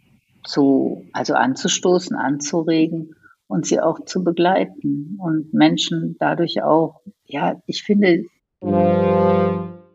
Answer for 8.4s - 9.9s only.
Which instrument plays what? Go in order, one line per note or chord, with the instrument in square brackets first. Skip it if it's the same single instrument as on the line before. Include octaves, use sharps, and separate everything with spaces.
[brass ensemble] G2 F3